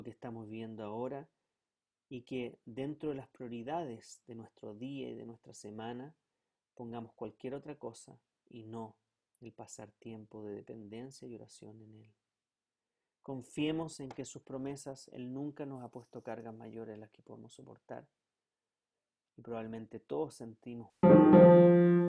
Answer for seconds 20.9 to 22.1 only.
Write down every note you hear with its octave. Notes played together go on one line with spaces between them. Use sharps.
F3
D#3
F3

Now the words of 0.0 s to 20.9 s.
que estamos viendo ahora y que dentro de las prioridades de nuestro día y de nuestra semana pongamos cualquier otra cosa y no el pasar tiempo de dependencia y oración en Él. Confiemos en que sus promesas Él nunca nos ha puesto cargas mayores a las que podemos soportar. Y probablemente todos sentimos